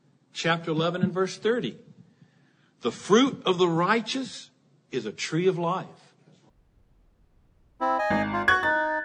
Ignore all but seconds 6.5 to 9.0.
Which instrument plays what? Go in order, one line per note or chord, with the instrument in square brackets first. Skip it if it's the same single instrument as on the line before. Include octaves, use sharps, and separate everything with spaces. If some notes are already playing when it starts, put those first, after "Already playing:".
[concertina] C4 E4
D#5 G#5
[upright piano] G#1
[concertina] F4
[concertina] F#4 [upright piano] C#6 F#6 G#6
[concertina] D#4 [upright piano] A6